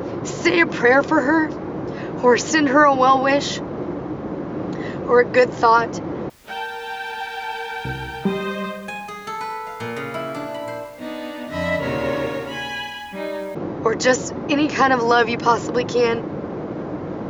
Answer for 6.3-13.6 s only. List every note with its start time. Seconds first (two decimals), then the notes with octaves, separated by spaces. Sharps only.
6.46 A#4 G5 A5
7.85 C2
8.25 G3 C5 D#5
8.88 G#5
9.08 G#4
9.27 A4
9.41 B4
9.67 F5
9.80 A#2
9.96 C#3
10.14 E4
10.34 D4
10.54 B5
10.68 C5
10.99 B3 D4 D#4
11.49 F2 D3 D#5 E5 B5
11.80 D#2 A#2 C#3 F#4 A#4 C#5
12.49 G#5 B5
13.11 G3 D#4